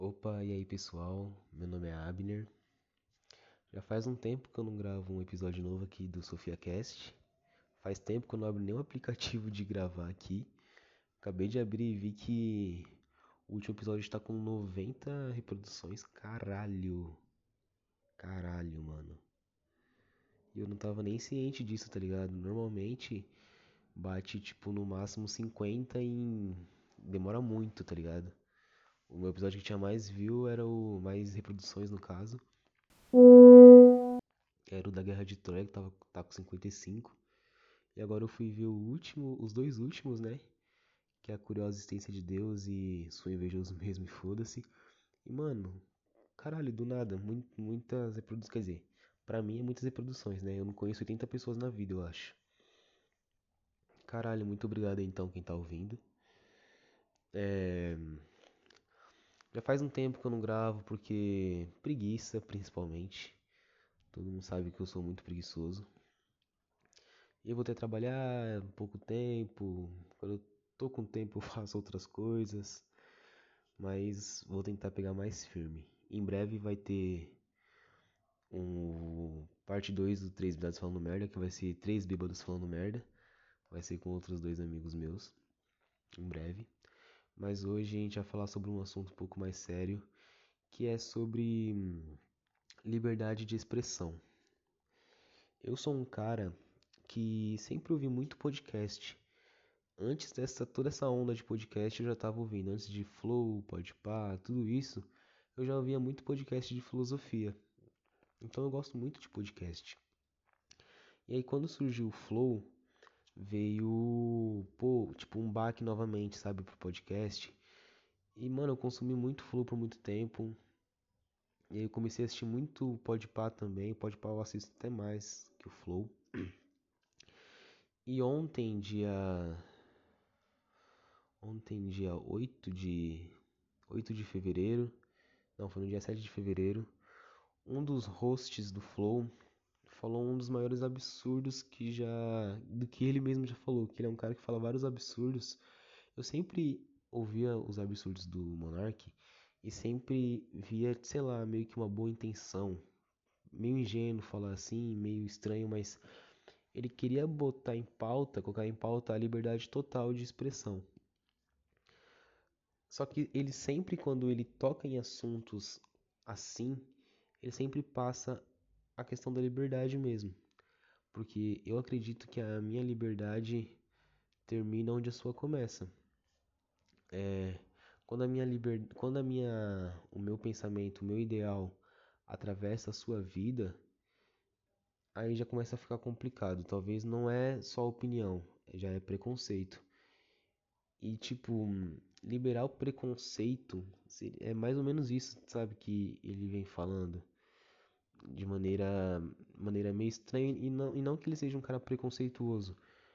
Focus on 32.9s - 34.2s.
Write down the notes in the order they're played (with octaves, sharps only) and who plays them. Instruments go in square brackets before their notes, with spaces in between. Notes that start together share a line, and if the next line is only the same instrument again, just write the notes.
[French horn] B3